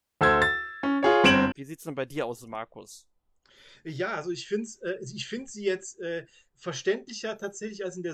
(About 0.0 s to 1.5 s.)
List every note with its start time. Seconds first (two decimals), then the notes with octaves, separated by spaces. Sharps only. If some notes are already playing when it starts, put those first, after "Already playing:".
0.21 D2 A4 C5 E6 G#6
0.42 A6
0.83 C#4
1.03 F4 G#4 C#5
1.24 G1 C4 G#6 D7 E7 F#7